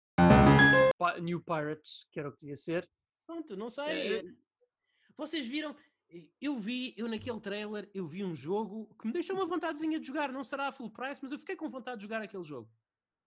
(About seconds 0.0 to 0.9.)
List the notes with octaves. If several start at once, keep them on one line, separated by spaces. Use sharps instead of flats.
F2
C#2
C#3
G#6
C5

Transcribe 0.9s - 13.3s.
New Pirates, que era o que devia ser. Pronto, não sei. É. Vocês viram? Eu vi, eu naquele trailer, eu vi um jogo que me deixou uma vontadezinha de jogar. Não será a full price, mas eu fiquei com vontade de jogar aquele jogo.